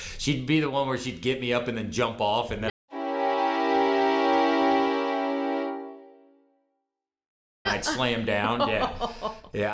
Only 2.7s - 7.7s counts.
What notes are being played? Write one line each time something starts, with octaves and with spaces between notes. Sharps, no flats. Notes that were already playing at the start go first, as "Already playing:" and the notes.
C#4 E4 G4 A#4